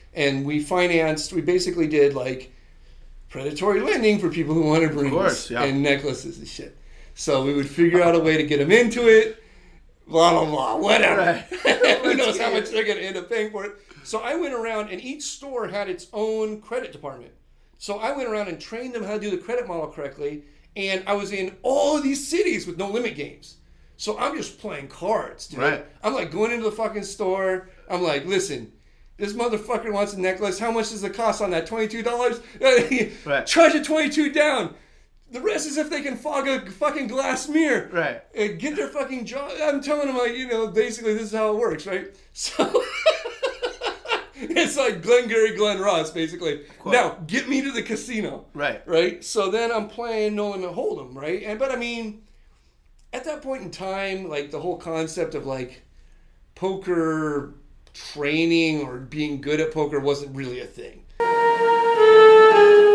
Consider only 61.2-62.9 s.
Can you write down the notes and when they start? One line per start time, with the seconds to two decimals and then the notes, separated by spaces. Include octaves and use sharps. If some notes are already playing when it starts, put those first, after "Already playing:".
Already playing: A#4
61.97 A4
62.53 G#4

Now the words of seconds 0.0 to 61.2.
And we financed, we basically did like predatory lending for people who wanted rings course, yeah. and necklaces and shit. So we would figure out a way to get them into it, blah, blah, blah, whatever. Right. Who knows how much they're going to end up paying for it. So I went around, and each store had its own credit department. So I went around and trained them how to do the credit model correctly and I was in all of these cities with no limit games. So I'm just playing cards, dude. Right. I'm like going into the fucking store. I'm like, listen, this motherfucker wants a necklace. How much does it cost on that? Twenty two dollars. Right. Charge it twenty two down. The rest is if they can fog a fucking glass mirror. Right. And get their fucking job. I'm telling them like, you know, basically this is how it works, right? So. It's like Glengarry Glen Ross, basically. Now, get me to the casino. Right. Right? So then I'm playing No Limit Hold'em, right? And but I mean, at that point in time, like the whole concept of like poker training or being good at poker wasn't really a thing.